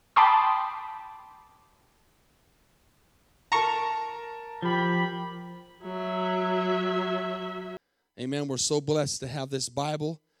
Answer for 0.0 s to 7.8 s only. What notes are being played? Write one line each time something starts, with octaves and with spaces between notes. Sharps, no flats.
G5 A5 B5 C6 D6 D#6
A#4 A5 A#5 C#6
F3 G4 G5 B5
F#3 E5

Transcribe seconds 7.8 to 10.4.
Amen. We're so blessed to have this Bible,